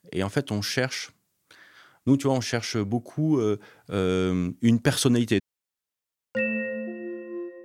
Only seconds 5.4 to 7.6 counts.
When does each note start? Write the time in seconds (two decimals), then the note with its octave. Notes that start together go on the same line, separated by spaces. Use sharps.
6.35 A3 C5 A#6 E7
6.87 F4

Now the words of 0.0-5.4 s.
Et en fait, on cherche. Nous, tu vois, on cherche beaucoup une personnalité.